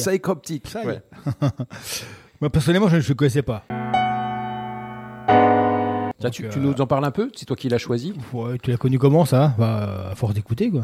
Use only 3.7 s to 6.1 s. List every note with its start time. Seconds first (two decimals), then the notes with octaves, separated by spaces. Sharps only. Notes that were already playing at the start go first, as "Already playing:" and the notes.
Already playing: B2 A3
3.94 F#5
5.28 G#2 G#3 B3 D4 F#5